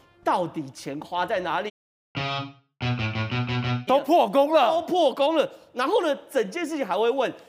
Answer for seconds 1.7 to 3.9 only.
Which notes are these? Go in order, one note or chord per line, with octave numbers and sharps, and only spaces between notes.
C#3
B2
A2
A2
B2
B2
B2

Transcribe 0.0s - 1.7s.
到底钱花在哪里？